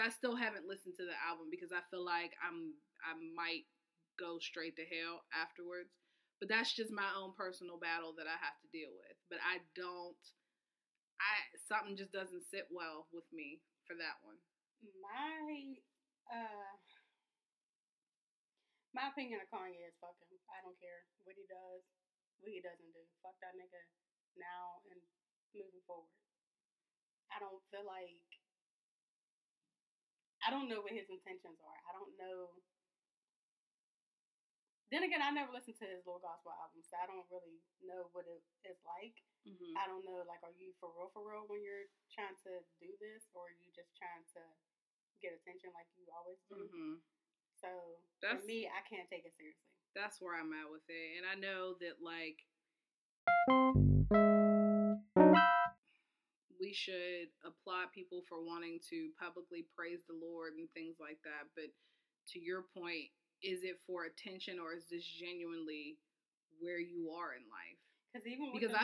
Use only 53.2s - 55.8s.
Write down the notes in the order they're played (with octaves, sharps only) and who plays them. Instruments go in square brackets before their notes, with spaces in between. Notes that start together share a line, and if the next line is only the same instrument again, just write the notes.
[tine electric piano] F5
C4 C6
G1
G#3 E5
F#3 D4 D#4
F5 B5 E6 G6